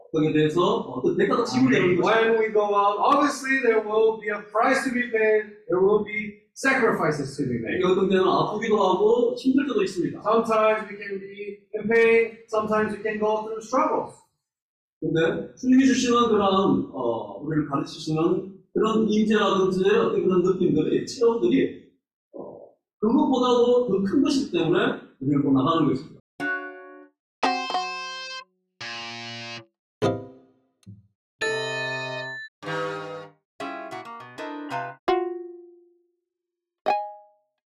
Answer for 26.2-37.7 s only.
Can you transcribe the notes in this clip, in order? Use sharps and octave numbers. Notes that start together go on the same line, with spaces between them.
D4 F#4 C#5 F5
C4 F#4 G4 C5
F#3 F#4
A#2
E2 C3 E4 D#5 F5
C3 A4 D#5 A6
G2 D#3
G3 C#4 E4 F4 G#4 E5
A#2 E4 F#4
A#3
B2
D4 E4 A4 A#4 C5 D#5
C3 D#4 F4 B4 F5 A5
F4 F#4
D#5 G5 G#5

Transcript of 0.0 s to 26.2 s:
거기에 대해서 어떤 대가가 지불되는 것이 When we go out, obviously there will be a price to be paid. There will be sacrifices to be made. 어떤 때는 아프기도 하고 힘들 때도 있습니다. Sometimes we can be in pain. Sometimes we can go through struggles. 근데 주님이 주시는 그런 어, 우리를 가르치시는 그런 임재라든지 어떤 그런 느낌들이 체험들이 어, 그것보다도 더 큰 것이기 때문에 우리를 또 나가는 것입니다.